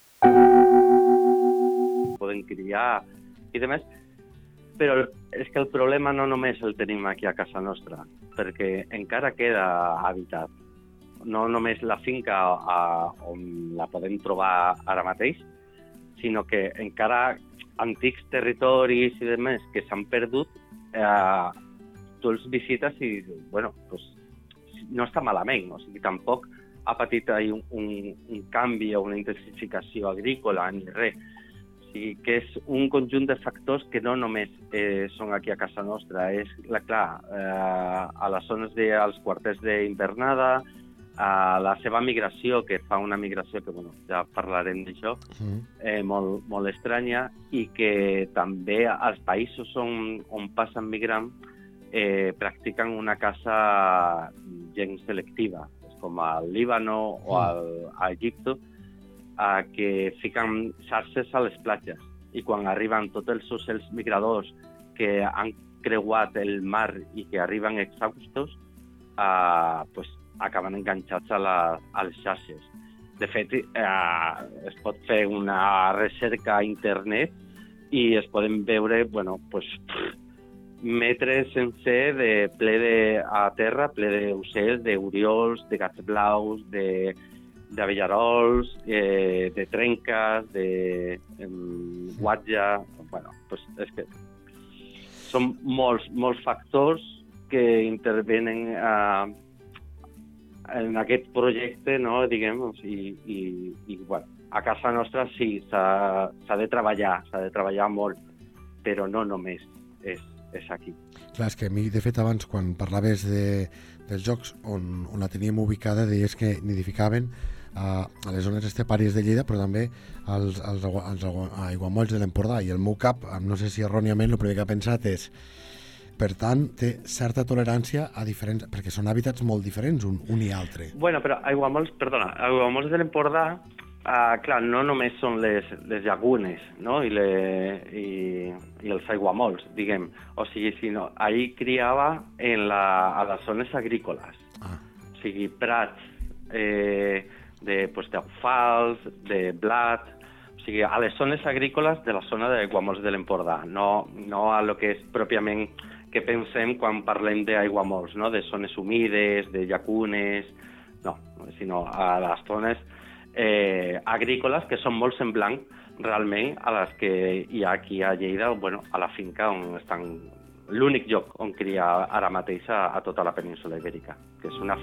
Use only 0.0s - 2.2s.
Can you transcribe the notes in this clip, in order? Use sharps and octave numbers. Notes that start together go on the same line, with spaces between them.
B3 F#4 F#5 G5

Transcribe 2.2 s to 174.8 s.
poden criar i demés, però és que el problema no només el tenim aquí a casa nostra, perquè encara queda habitat. No només la finca a, on la podem trobar ara mateix, sinó que encara antics territoris i demés que s'han perdut, eh, tu els visites i, bueno, pues, no està malament, o sigui, tampoc ha patit un, un, un canvi o una intensificació agrícola ni res sigui, que és un conjunt de factors que no només eh, són aquí a casa nostra, és, la, clar, eh, a les zones de, als quarters d'invernada, a la seva migració, que fa una migració que, bueno, ja parlarem d'això, mm. eh, molt, molt estranya, i que també als països on, on passen migrant eh, practiquen una caça gens selectiva, com al Líbano o mm. al, a Egipte, a que fiquen xarxes a les platges i quan arriben tots els ocells migradors que han creuat el mar i que arriben exhaustos, eh, pues, acaben enganxats a, la, a les xarxes. De fet, eh, es pot fer una recerca a internet i es poden veure bueno, pues, metres sencer de ple de, a terra, ple d'ocells, d'oriols, de gats blaus, de, d'avellarols, eh, de trenques, de eh, guatja... Bueno, pues és que són molts, molts factors que intervenen a, en aquest projecte, no, diguem, i, i, i bueno, a casa nostra sí, s'ha de treballar, s'ha de treballar molt, però no només és, és aquí. Clar, és que a mi, de fet, abans, quan parlaves de, dels jocs on, on la teníem ubicada, deies que nidificaven a, a les zones estepàries de Lleida, però també als, als, als aiguamolls de l'Empordà. I el meu cap, no sé si erròniament, el primer que ha pensat és per tant, té certa tolerància a diferents... perquè són hàbitats molt diferents un, un i altre. Bueno, però aiguamolls, perdona, aiguamolls de l'Empordà, uh, clar, no només són les, les llagunes, no?, I, le, i, i els aiguamolls, diguem. O sigui, sinó, ahir criava en la, a les zones agrícoles. Ah. O sigui, prats, eh, de, pues, d'alfals, de blat, o sigui, a les zones agrícoles de la zona de Guamols de l'Empordà, no, no a lo que és pròpiament que pensem quan parlem d'aiguamolls, no? de zones humides, de llacunes, no, sinó a les zones eh, agrícoles que són molt semblants realment a les que hi ha aquí a Lleida, bueno, a la finca on estan l'únic lloc on cria ara mateix a, a tota la península ibèrica, que és una